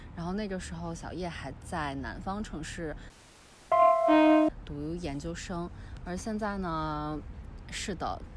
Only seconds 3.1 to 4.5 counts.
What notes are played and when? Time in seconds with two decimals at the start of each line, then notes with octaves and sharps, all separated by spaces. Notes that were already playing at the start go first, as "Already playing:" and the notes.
3.72 E5 F5 C6
4.08 D#4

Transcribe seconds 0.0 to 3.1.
然后那个时候小叶还在南方城市